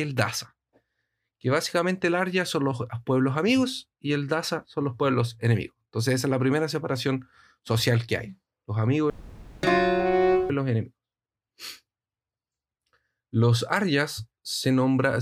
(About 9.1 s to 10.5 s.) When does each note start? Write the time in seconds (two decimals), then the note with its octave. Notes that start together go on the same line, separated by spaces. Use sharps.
9.63 F#3 F4
10.00 F#4